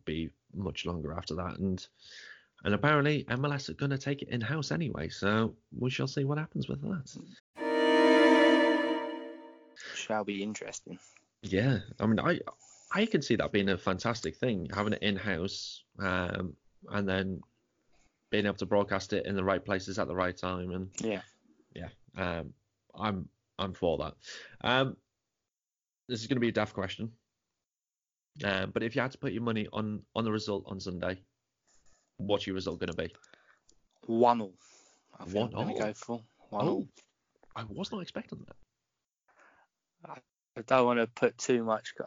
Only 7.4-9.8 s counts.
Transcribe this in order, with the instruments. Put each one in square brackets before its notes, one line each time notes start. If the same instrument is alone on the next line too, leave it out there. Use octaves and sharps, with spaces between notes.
[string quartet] C4 D#4 E4 A#4 D5